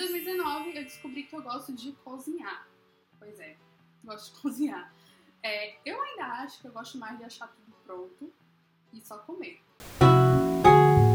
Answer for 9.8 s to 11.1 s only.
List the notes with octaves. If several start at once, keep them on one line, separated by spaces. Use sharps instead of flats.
C3 F3 A3 C#4 E4 F#4
F3 A#3 C#4
D3 F3 A3 F#4 G#4
A2 F3 A#3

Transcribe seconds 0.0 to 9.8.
2019 eu descobri que eu gosto de cozinhar. Pois é, gosto de cozinhar. É, eu ainda acho que eu gosto mais de achar tudo pronto e só comer.